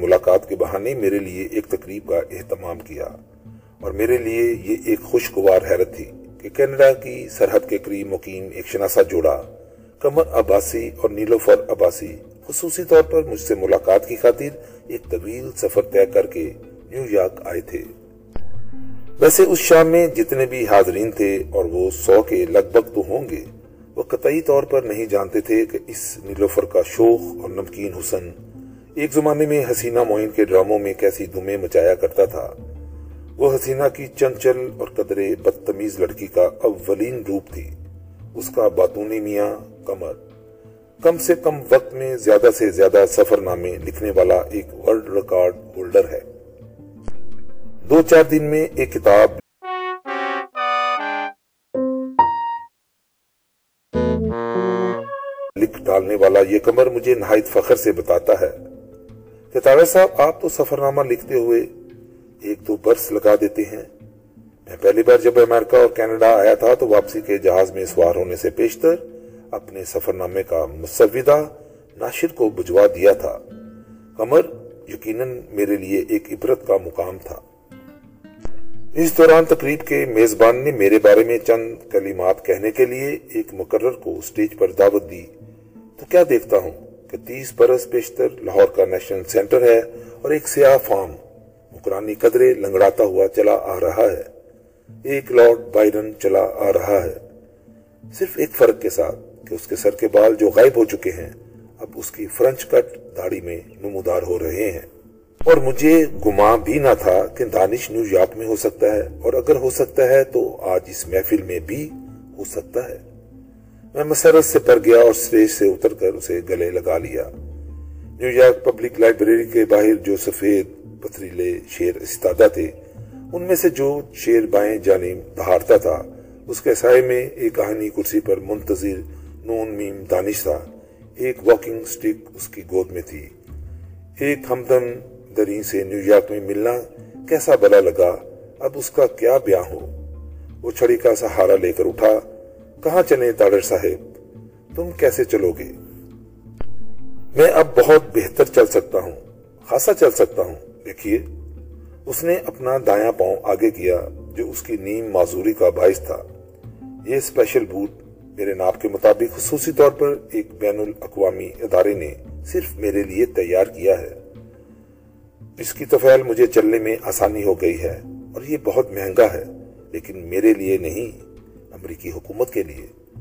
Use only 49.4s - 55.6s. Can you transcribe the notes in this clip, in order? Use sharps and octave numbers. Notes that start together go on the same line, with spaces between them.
F#4
C4 C#4 F#4 G4
B3 D5 F#5 D#6
G#3 D4 G5
C4
A#5
E2 B2 A3
A#2
F#3 F#4
C#5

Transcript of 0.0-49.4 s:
ملاقات کے بہانے میرے لیے ایک تقریب کا اہتمام کیا۔ اور میرے لیے یہ ایک خوشگوار حیرت تھی کہ کینیڈا کی سرحد کے قریب مقیم ایک شناسا جوڑا کمر عباسی اور نیلوفر عباسی، خصوصی طور پر مجھ سے ملاقات کی خاطر ایک طویل سفر طے کر کے نیو یارک آئے تھے۔ ویسے اس شام میں جتنے بھی حاضرین تھے اور وہ سو کے لگ بھگ تو ہوں گے، وہ قطعی طور پر نہیں جانتے تھے کہ اس نیلوفر کا شوخ اور نمکین حسن ایک زمانے میں حسینہ معین کے ڈراموں میں کیسی دمیں مچایا کرتا تھا۔ وہ حسینہ کی چنچل اور قدرے بدتمیز لڑکی کا اولین روپ تھی۔ اس کا باتونی میاں کمر۔ کم سے کم وقت میں زیادہ سے زیادہ سفر نامے لکھنے والا ایک ورلڈ ریکارڈ ہولڈر ہے۔ دو چار دن میں ایک کتاب